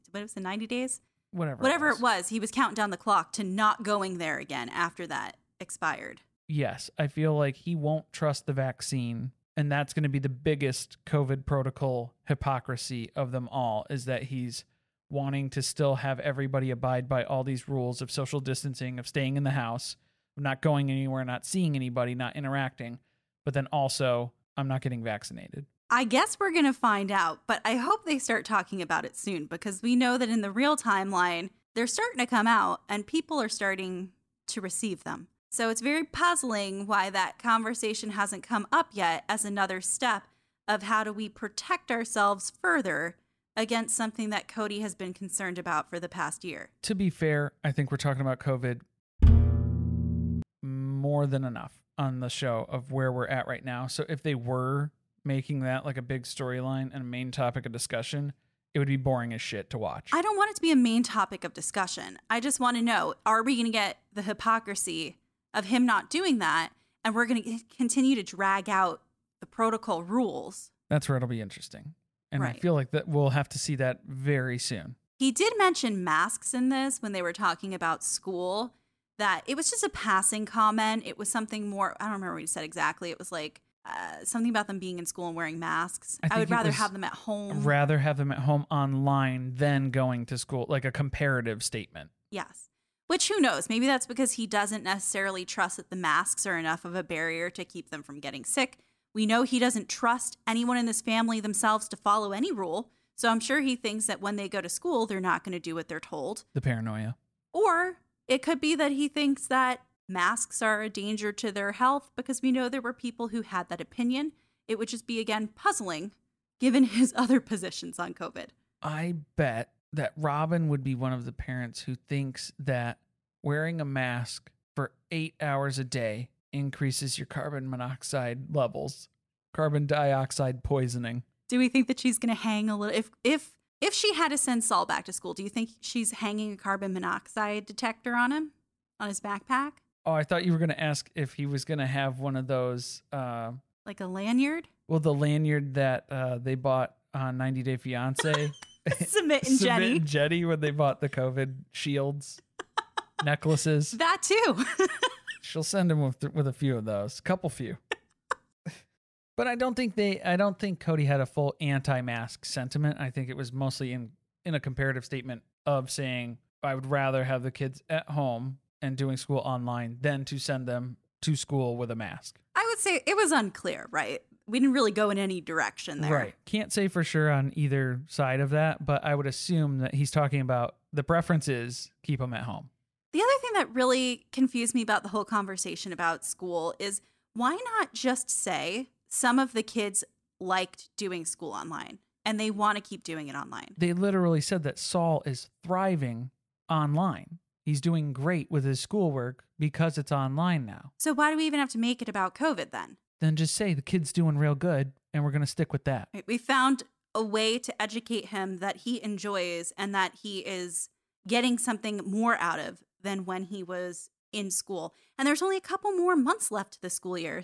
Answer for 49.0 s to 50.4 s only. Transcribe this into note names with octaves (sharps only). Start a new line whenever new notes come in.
E2 A#2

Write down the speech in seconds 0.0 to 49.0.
What was it, 90 days? Whatever. Whatever was. it was, he was counting down the clock to not going there again after that expired. Yes, I feel like he won't trust the vaccine. And that's going to be the biggest COVID protocol hypocrisy of them all is that he's wanting to still have everybody abide by all these rules of social distancing, of staying in the house, of not going anywhere, not seeing anybody, not interacting. But then also, I'm not getting vaccinated. I guess we're going to find out, but I hope they start talking about it soon because we know that in the real timeline, they're starting to come out and people are starting to receive them. So it's very puzzling why that conversation hasn't come up yet as another step of how do we protect ourselves further against something that Cody has been concerned about for the past year. To be fair, I think we're talking about COVID